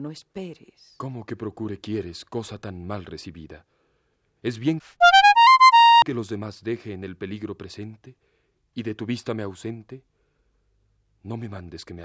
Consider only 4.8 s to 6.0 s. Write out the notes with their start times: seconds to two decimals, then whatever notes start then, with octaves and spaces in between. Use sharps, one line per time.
5.01 F5
5.12 G5
5.23 G#5
5.36 A#5
5.47 C6
5.60 C6
5.72 A#5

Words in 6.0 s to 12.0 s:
que los demás deje en el peligro presente y de tu vista me ausente? No me mandes que me